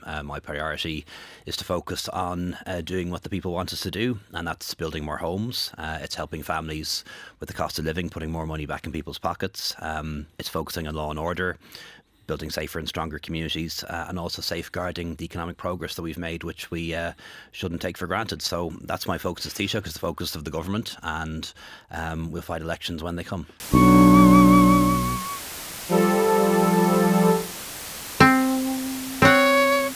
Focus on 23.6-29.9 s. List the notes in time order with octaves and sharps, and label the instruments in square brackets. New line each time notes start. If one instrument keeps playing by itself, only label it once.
[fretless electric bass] B1 [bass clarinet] F#3 [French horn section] D4 [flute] C#6
[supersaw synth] F3 G3 A4
[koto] C4
[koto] C4 F#5 [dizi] C#5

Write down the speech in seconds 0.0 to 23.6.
Uh, my priority is to focus on uh, doing what the people want us to do, and that's building more homes. Uh, it's helping families with the cost of living, putting more money back in people's pockets. Um, it's focusing on law and order, building safer and stronger communities, uh, and also safeguarding the economic progress that we've made, which we uh, shouldn't take for granted. So that's my focus as Taoiseach, is the focus of the government, and um, we'll fight elections when they come.